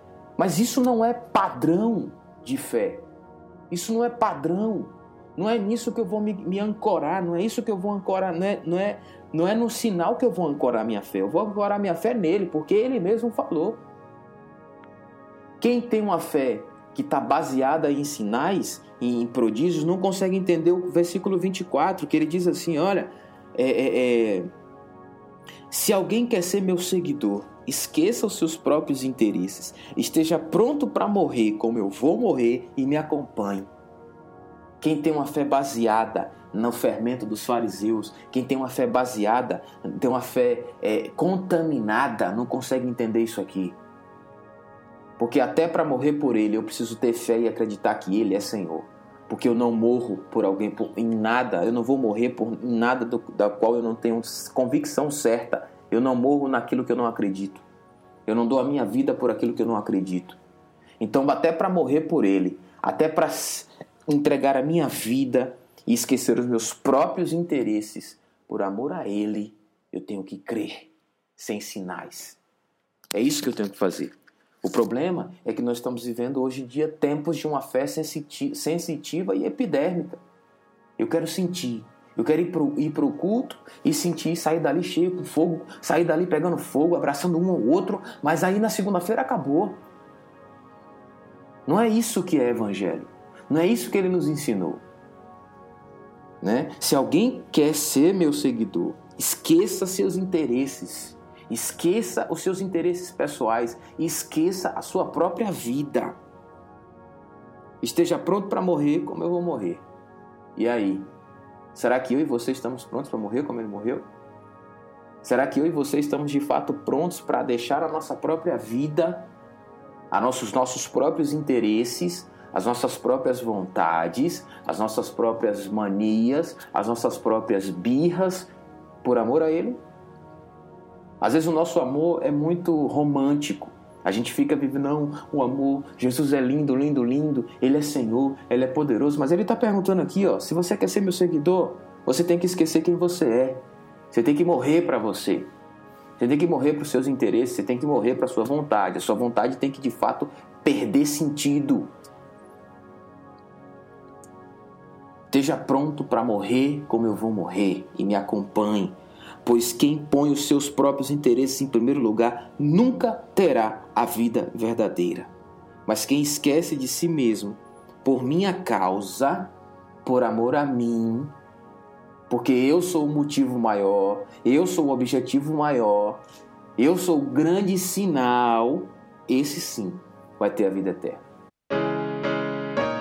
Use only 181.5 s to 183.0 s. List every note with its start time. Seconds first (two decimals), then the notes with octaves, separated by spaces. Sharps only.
181.70 C#3 E3 G#3 C#4
182.23 C#3 E3 G#3 C#4
182.77 A#2 A#3 D#4 A#4 C#5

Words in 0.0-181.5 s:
Mas isso não é padrão de fé. Isso não é padrão. Não é nisso que eu vou me, me ancorar. Não é isso que eu vou ancorar. Não é, não, é, não é no sinal que eu vou ancorar minha fé. Eu vou ancorar minha fé nele, porque ele mesmo falou. Quem tem uma fé que está baseada em sinais, em prodígios, não consegue entender o versículo 24, que ele diz assim: olha. É, é, é se alguém quer ser meu seguidor, esqueça os seus próprios interesses, esteja pronto para morrer como eu vou morrer e me acompanhe. Quem tem uma fé baseada no fermento dos fariseus, quem tem uma fé baseada, tem uma fé é, contaminada, não consegue entender isso aqui. Porque até para morrer por ele, eu preciso ter fé e acreditar que ele é Senhor porque eu não morro por alguém, por, em nada, eu não vou morrer por nada do, da qual eu não tenho convicção certa. Eu não morro naquilo que eu não acredito. Eu não dou a minha vida por aquilo que eu não acredito. Então, até para morrer por Ele, até para entregar a minha vida e esquecer os meus próprios interesses, por amor a Ele, eu tenho que crer, sem sinais. É isso que eu tenho que fazer. O problema é que nós estamos vivendo hoje em dia tempos de uma fé sensitiva e epidérmica. Eu quero sentir, eu quero ir para o culto e sentir, sair dali cheio com fogo, sair dali pegando fogo, abraçando um ao outro, mas aí na segunda-feira acabou. Não é isso que é evangelho. Não é isso que ele nos ensinou. Né? Se alguém quer ser meu seguidor, Esqueça seus interesses. Esqueça os seus interesses pessoais. Esqueça a sua própria vida. Esteja pronto para morrer como eu vou morrer. E aí? Será que eu e você estamos prontos para morrer como ele morreu? Será que eu e você estamos de fato prontos para deixar a nossa própria vida, a nossos nossos próprios interesses, as nossas próprias vontades, as nossas próprias manias, as nossas próprias birras por amor a ele? Às vezes o nosso amor é muito romântico. A gente fica vivendo, não, o amor, Jesus é lindo, lindo, lindo, Ele é Senhor, Ele é poderoso, mas Ele está perguntando aqui, ó, se você quer ser meu seguidor, você tem que esquecer quem você é. Você tem que morrer para você. Você tem que morrer para os seus interesses, você tem que morrer para a sua vontade. A sua vontade tem que de fato perder sentido. Esteja pronto para morrer como eu vou morrer e me acompanhe, pois quem põe os seus próprios interesses em primeiro lugar nunca terá a vida verdadeira. Mas quem esquece de si mesmo por minha causa, por amor a mim, porque eu sou o motivo maior, eu sou o objetivo maior, eu sou o grande sinal, esse sim vai ter a vida eterna.